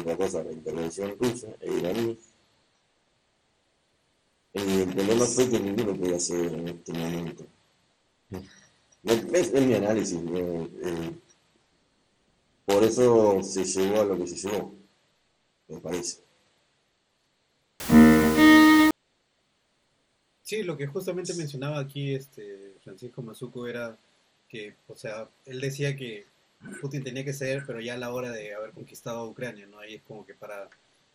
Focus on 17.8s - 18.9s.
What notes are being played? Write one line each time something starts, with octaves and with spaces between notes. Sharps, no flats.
D#2
D#4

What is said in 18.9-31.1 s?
Sí, lo que justamente mencionaba aquí este Francisco Mazuco era que, o sea, él decía que Putin tenía que ceder, pero ya a la hora de haber conquistado Ucrania, ¿no? Ahí es como que para